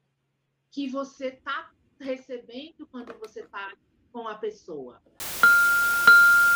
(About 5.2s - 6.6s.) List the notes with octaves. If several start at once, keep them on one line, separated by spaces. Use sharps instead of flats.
F6
F6